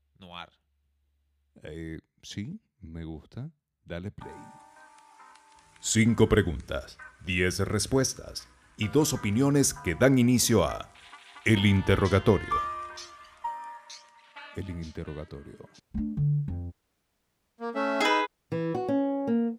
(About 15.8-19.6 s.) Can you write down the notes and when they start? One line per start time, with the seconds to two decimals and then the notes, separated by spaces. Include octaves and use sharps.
15.94 A3 D4
16.17 D3
16.48 F2
17.60 A#3
17.75 A3 C#4 E5
18.01 D#4 G#4 B4 E6
18.52 E3
18.75 F#4
18.88 C#4
19.27 A#3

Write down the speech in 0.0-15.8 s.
noir. Eh, sí, me gusta. Dale play. Cinco preguntas, 10 respuestas y dos opiniones que dan inicio a El Interrogatorio. El interrogatorio,